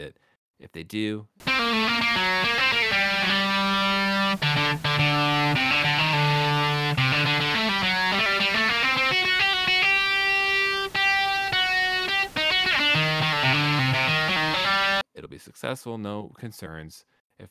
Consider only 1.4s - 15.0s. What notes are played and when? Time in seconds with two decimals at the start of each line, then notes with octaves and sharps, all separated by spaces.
1.48 C4
1.59 A#3
1.73 A3
1.87 A#3
2.01 A#3
2.16 F#3
2.44 A#3
2.58 C4
2.72 A#3
2.82 A3
2.92 G3
3.22 F#3
3.29 G3
4.43 D3
4.57 D3
4.85 D3
4.99 D3
5.56 C3
5.71 D3
5.84 D3
5.98 D#3
6.13 D3
6.98 C3
7.12 D3
7.26 D3
7.41 D3
7.55 A3
7.69 G3
7.83 F#3
8.12 G3
8.18 A3
8.26 G3
8.40 G3
8.54 A3
8.68 A#3
8.83 C4
8.97 C4
9.11 F#4
9.25 F#4
9.39 G4
9.53 F#4
9.68 F#4
9.82 G4
10.96 G4
11.53 F#4
12.09 G4
12.37 D#4
12.51 F#4
12.66 F#4
12.75 C4
12.80 D4
12.94 D#3
13.22 D#3
13.33 D3
13.43 C3
13.53 D3
13.79 C3
13.93 C3
14.07 D#3
14.29 F#3
14.36 D#3
14.54 F#3
14.64 G3